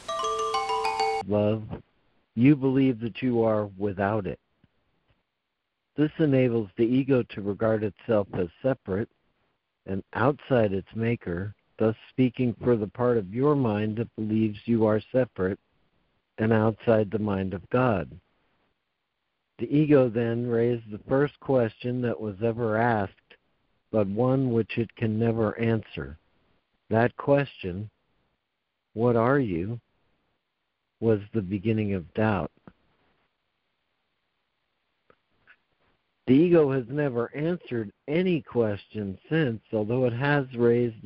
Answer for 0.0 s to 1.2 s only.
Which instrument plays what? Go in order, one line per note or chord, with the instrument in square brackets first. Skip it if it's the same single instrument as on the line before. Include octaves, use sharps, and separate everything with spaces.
[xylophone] E5 D6
C6
A4 D6
A4 D6
G5 C6
A4 B5
G5 A5
A4 G5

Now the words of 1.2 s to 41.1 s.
love, you believe that you are without it. This enables the ego to regard itself as separate and outside its maker thus speaking for the part of your mind that believes you are separate and outside the mind of God. The ego then raised the first question that was ever asked, but one which it can never answer. That question, What are you? was the beginning of doubt. The ego has never answered any question since, although it has raised